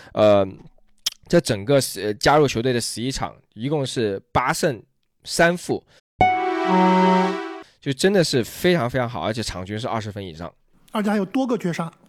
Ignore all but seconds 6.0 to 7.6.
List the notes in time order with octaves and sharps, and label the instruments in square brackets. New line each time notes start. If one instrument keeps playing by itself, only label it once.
[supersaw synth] E4 F#4 G4 [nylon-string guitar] F#5
[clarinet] F#3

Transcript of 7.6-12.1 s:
就真的是非常非常好，而且场均是二十分以上，而且还有多个绝杀。